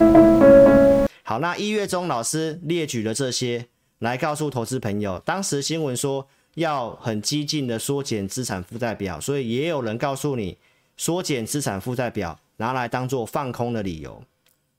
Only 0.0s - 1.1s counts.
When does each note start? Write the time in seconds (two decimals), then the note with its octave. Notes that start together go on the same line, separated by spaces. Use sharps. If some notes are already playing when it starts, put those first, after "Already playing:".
Already playing: E4
0.15 E4
0.41 C#4
0.66 C#4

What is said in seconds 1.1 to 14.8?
好，那一月中老师列举了这些来告诉投资朋友，当时新闻说要很激进的缩减资产负债表，所以也有人告诉你缩减资产负债表拿来当做放空的理由。